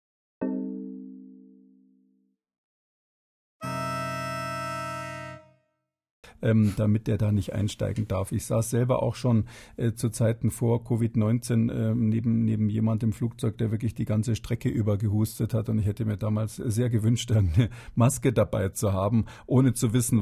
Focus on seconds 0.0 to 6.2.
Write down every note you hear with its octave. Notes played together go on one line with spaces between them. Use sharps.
G3 C4 D#4 A4
F#2 C3 D#4 E5